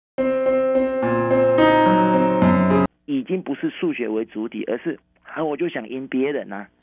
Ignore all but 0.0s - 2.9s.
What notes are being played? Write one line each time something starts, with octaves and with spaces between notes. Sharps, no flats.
C4
C4
C4
A#2
C4
D#4
F#3
C4
F#2
C#3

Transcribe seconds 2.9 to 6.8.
已经不是数学为主体，而是啊，我就想赢别人啊。